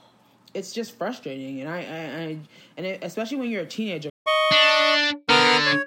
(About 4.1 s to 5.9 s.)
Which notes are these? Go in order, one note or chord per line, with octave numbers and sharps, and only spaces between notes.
D#5 C#6
D4
D3 B3 A#4 F6
C#5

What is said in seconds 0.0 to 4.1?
it's just frustrating and i, I, I and it, especially when you're a teenager